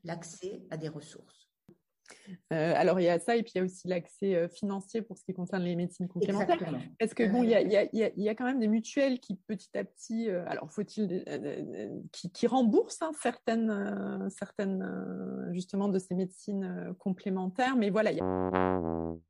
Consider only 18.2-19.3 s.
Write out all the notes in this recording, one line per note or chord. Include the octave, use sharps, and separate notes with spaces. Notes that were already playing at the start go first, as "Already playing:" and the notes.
Already playing: F#2
F#2
E2